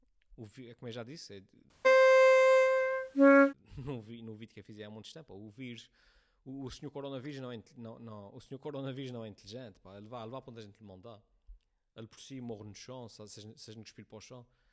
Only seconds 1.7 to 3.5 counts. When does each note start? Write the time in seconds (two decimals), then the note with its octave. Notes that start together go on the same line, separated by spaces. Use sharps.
1.85 C5
3.16 C#4